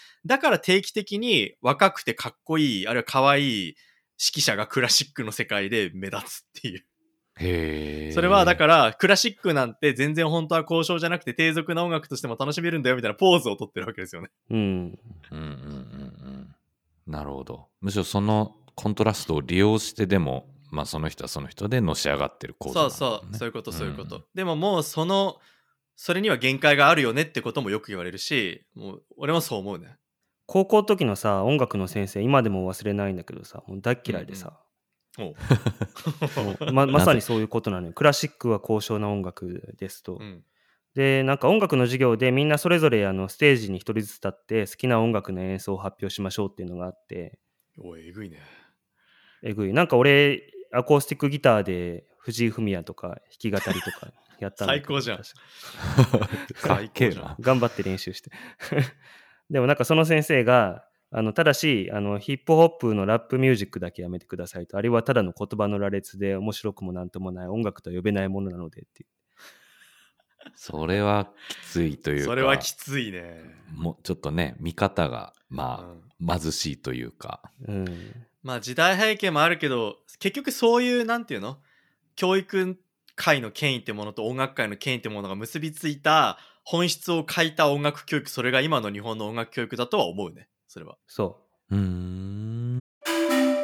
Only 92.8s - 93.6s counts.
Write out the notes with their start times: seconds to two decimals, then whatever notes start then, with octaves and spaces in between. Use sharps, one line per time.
93.06 E4 D5
93.30 C4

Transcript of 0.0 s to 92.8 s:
だから定期的に若くてかっこいい、あるいは可愛い指揮者がクラシックの世界で目立つっていう。へえ。それはだから、クラシックなんて全然本当は交渉じゃなくて低俗な音楽としても楽しめるんだよみたいなポーズを取ってるわけですよね。うん。うんうんうんうん。なるほど。むしろそのコントラストを利用してでも、まあその人はその人でのし上がってる構造そうそう、そういうこと、そういうこと。んでももうその、それには限界があるよねってこともよく言われるし、もう俺もそう思うね。高校の時のさ、音楽の先生、今でも忘れないんだけどさ、もう大っ嫌いでさ、おうもう ままさにそういうことなのよ。クラシックは高尚な音楽ですと。うん。で、なんか音楽の授業でみんなそれぞれあのステージに一人ずつ立って好きな音楽の演奏を発表しましょうっていうのがあって、おい、えぐいね。えぐい。なんか俺、アコースティックギターで藤井フミヤとか弾き語りとか やった最高じゃん最高じゃん。頑張って練習して。でもなんかその先生が、あの、ただし、あの、ヒップホップのラップミュージックだけやめてくださいと。あれはただの言葉の羅列で面白くもなんともない音楽とは呼べないものなのでっていう。それはきついというか。それはきついね。もうちょっとね、見方が、うまんあ、貧しいというか。うん。まあ時代背景もあるけど、結局そういう、なんていうの？教育界の権威ってものと音楽界の権威ってものが結びついた本質を欠いた音楽教育、それが今の日本の音楽教育だとは思うね。それは。そうーん。